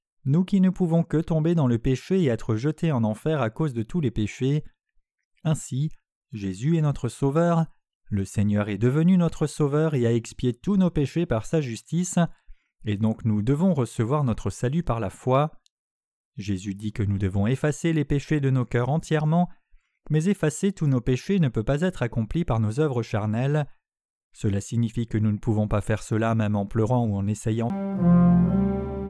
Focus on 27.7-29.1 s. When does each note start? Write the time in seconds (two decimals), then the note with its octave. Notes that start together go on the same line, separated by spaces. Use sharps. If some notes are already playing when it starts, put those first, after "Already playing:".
Already playing: G3
27.97 D2 C3 F3
28.50 G3